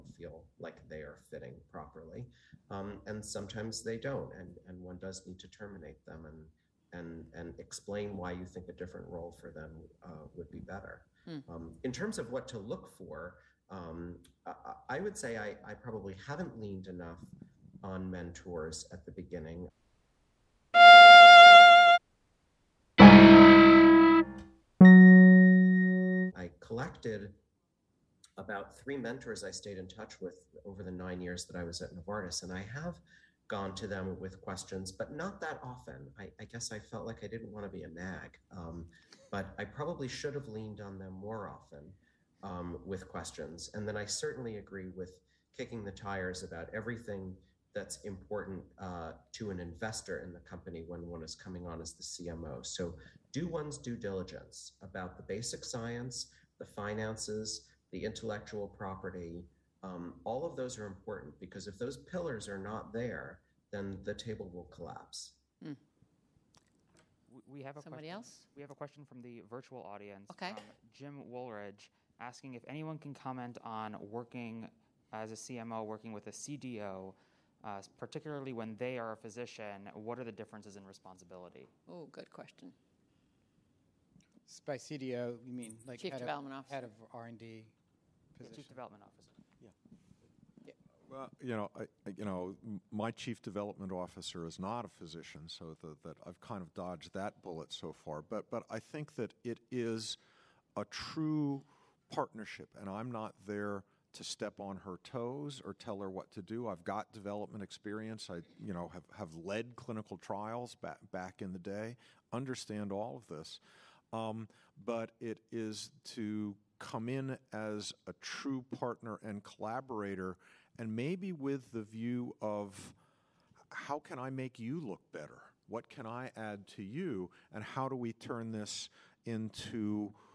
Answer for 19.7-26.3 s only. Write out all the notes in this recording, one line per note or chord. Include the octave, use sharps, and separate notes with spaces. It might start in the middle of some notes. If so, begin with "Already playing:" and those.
F5
C2 G#2 E4 D#5 G#5
F#3 A#6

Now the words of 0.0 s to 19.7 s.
feel like they are fitting properly. Um, and sometimes they don't, and, and one does need to terminate them. And and and explain why you think a different role for them uh, would be better. Mm. Um, in terms of what to look for, um, I, I, would say I, I, probably haven't leaned enough on mentors at the beginning.